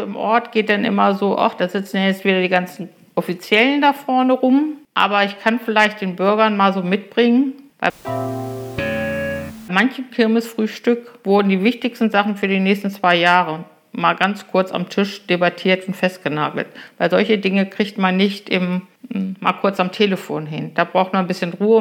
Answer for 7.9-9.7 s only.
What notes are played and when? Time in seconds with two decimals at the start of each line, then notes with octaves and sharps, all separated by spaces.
8.05 A#2 C4 G4 E5 F5 B5
8.78 F2 D3 A3 C#5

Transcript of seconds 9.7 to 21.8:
manchem Kirmesfrühstück wurden die wichtigsten Sachen für die nächsten zwei Jahre mal ganz kurz am Tisch debattiert und festgenagelt. Weil solche Dinge kriegt man nicht im, hm, mal kurz am Telefon hin. Da braucht man ein bisschen Ruhe,